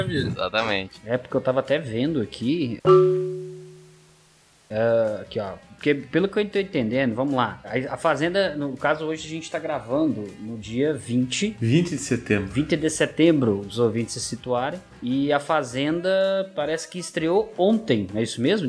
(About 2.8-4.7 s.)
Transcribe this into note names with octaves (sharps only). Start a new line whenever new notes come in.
D#3 F#4 D6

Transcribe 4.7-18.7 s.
ah, aqui ó, porque pelo que eu tô entendendo, vamos lá, a, a Fazenda, no caso hoje a gente tá gravando no dia 20, 20 de setembro. 20 de setembro, os ouvintes se situarem, e a Fazenda parece que estreou ontem, não é isso mesmo?